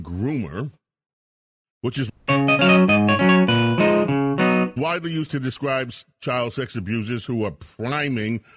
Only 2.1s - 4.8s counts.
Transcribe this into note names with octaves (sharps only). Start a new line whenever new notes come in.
C#3 C#5
D#5
F#3 C#4 F5
D#5
G#2 D#5
C#5
F#3 C#4
C#5
A#2 B4
F3 G#3 D#4
C#3
F#3 B3 D#4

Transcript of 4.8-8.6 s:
widely used to describe child sex abusers who are priming